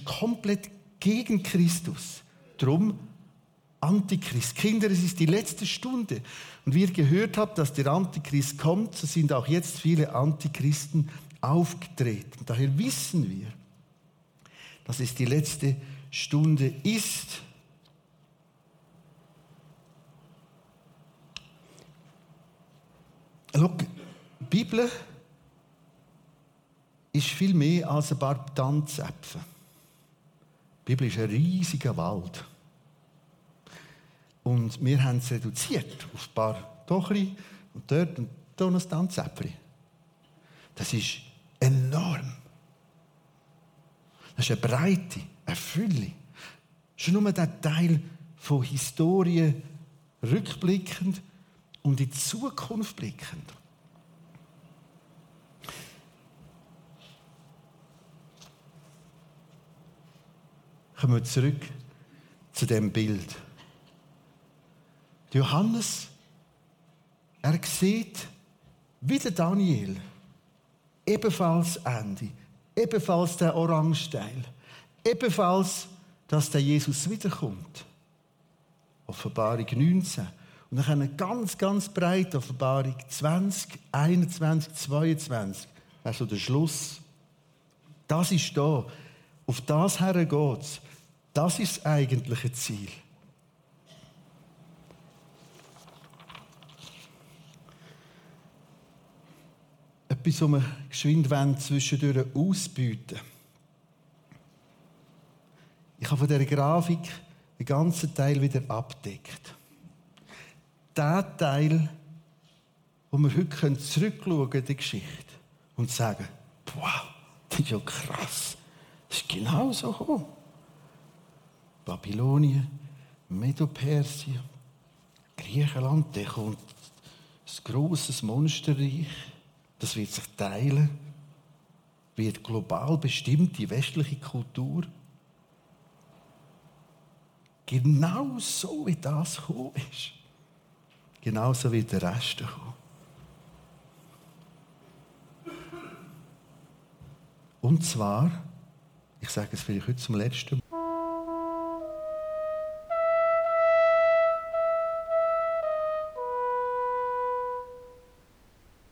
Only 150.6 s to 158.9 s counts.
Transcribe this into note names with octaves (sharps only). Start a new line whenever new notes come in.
E4
E4
D#5
E5
E5
E5
E5
D#5
B4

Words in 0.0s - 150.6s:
komplett gegen Christus. Drum Antichrist. Kinder, es ist die letzte Stunde. Und wie ihr gehört habt, dass der Antichrist kommt, so sind auch jetzt viele Antichristen aufgetreten. Daher wissen wir, das ist die letzte Stunde ist. Schau, die Bibel ist viel mehr als ein paar Tanzäpfel. Die Bibel ist ein riesiger Wald. Und wir haben es reduziert auf ein paar Tochri und dort und da noch ein Tanzäpfel. Das ist enorm. Das ist eine Breite, eine Fülle. Schon nur der Teil von Historie rückblickend und in die Zukunft blickend. Kommen wir zurück zu dem Bild. Johannes, er sieht, wie der Daniel, ebenfalls Ende, ebenfalls der Orangesteil, ebenfalls, dass der Jesus wiederkommt. Offenbarung 19. Und dann eine ganz, ganz breite Offenbarung 20, 21, 22. Also der Schluss. Das ist da. Auf das her geht's. Das ist das eigentliche Ziel. Etwas, was wir geschwind zwischendurch ausbieten Ich habe von dieser Grafik den ganzen Teil wieder abdeckt. Der Teil, wo wir heute zurückschauen können die Geschichte und sagen, wow, das ist ja krass. Das ist genau so gekommen. Babylonien, Medopersien, Griechenland, dann kommt ein grosses Monsterreich, das wird sich teilen, wird global bestimmt, die westliche Kultur. Genau so wie das gekommen ist. Genauso wird der Rest kommen. Und zwar, ich sage es vielleicht heute zum letzten